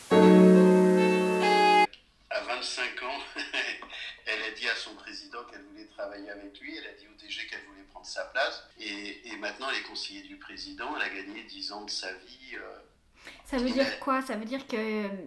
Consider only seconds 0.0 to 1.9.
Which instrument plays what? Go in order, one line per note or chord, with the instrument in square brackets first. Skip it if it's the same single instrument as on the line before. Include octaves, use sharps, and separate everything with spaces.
[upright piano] F#3 A3 D#4 [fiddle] C#5
[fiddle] C5
A4
G#4